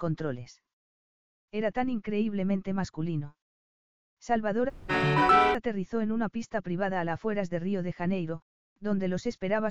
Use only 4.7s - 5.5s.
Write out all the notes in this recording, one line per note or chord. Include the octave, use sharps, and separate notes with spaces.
C#3 F#3 A3
D3
D4 F#4 B4 B5
G#3 A3 B3 G4 E6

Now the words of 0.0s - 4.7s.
controles. Era tan increíblemente masculino. Salvador